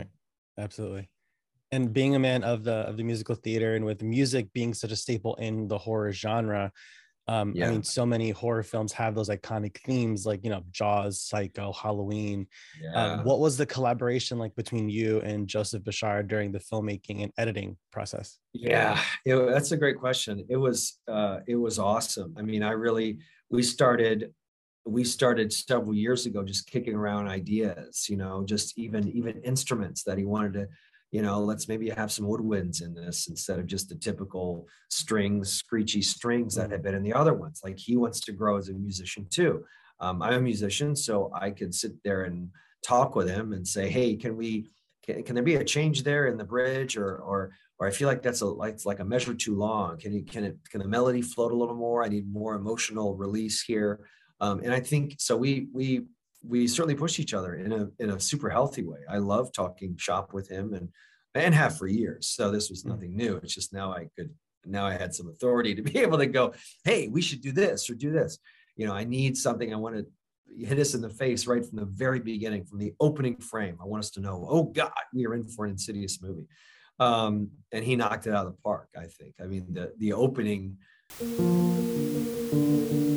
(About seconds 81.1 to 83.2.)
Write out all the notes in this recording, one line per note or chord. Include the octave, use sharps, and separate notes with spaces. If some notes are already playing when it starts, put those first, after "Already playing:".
A#3
F3
A#3
A#3
D3
A#3
A#3
D3
A#3
D3